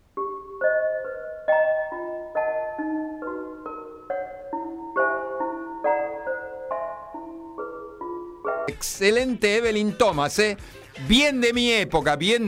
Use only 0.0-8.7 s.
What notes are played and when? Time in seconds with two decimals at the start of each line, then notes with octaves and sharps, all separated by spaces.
0.17 G4
0.61 C5 D#5
1.05 B4
1.48 D#5 G5 A#5
1.92 F4
2.35 A#4 D#5 F#5 A5
2.79 D#4
3.22 B4
3.27 F#4
3.66 A#4
4.10 C#5 F#5
4.53 E4
4.96 G4 C5 E5 G#5
5.40 E4
5.84 A4 D5 F#5 A#5
6.27 C5
6.71 E5 G#5 C6
7.14 E4
7.58 G#4 B4
8.01 F4
8.45 G#4 B4 E5 G5